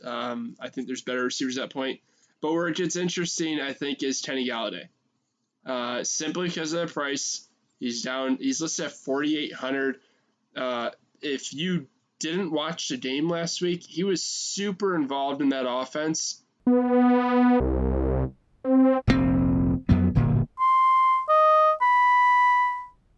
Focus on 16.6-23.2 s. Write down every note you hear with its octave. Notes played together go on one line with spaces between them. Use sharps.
B3
C2
C4
F1 A#1 A#2 C4
F2 F#3 B3
D1 G1 A#2
C6
D#5
B5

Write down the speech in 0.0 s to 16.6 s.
Um, I think there's better receivers at that point. But where it gets interesting, I think, is Kenny Golladay. Uh, simply because of the price. He's down. He's listed at 4,800. Uh, if you didn't watch the game last week, he was super involved in that offense